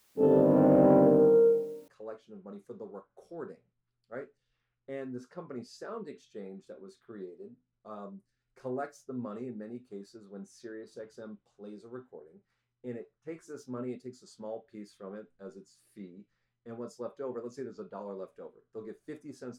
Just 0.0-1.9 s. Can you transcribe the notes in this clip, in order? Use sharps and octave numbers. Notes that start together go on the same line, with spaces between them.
G1 G2 D#3 G3 C4 A4
A#4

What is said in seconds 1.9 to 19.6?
collection of money for the recording, right? And this company, Sound Exchange, that was created, um, collects the money in many cases when SiriusXM plays a recording, and it takes this money, it takes a small piece from it as its fee, and what's left over, let's say there's a dollar left over, they'll give 50 cents